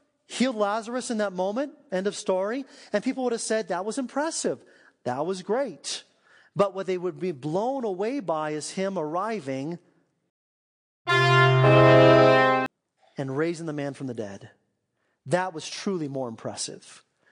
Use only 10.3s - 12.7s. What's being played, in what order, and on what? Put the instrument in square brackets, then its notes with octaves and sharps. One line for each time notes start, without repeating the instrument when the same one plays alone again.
[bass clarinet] C3 [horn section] F4
[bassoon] G#3 [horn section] C4 [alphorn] E4